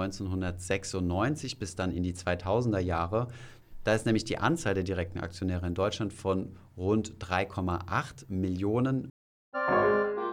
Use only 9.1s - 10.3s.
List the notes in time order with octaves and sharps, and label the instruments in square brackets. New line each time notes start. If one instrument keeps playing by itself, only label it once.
[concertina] C4 D5 F6
[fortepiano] G#1 C#5
G#3
[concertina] A#3 F4 G4